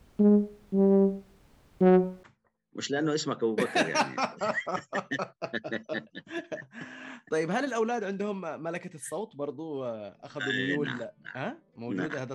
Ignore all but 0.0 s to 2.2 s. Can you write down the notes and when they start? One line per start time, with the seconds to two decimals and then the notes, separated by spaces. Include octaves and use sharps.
0.20 G#3
0.73 G3
1.81 F#3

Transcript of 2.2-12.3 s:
مش لأنه اسمك أبو بكر يعني. طيب هل الأولاد عندهم ملكة الصوت برضو؟ أخذوا إيه، ميول؟ نعم، ها؟ موجودة نعم، هذا